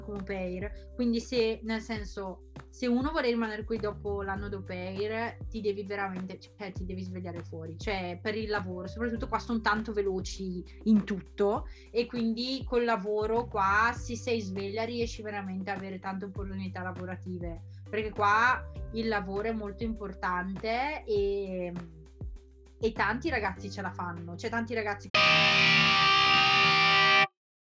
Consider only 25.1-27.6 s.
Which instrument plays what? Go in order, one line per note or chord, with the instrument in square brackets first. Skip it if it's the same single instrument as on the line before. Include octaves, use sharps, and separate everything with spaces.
[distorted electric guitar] G4 D#5